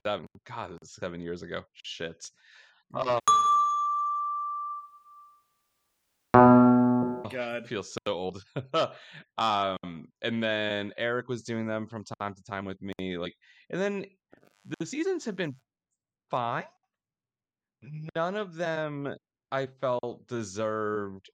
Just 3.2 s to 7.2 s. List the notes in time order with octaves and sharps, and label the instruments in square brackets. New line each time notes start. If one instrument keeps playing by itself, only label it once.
[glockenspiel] D6
[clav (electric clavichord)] B2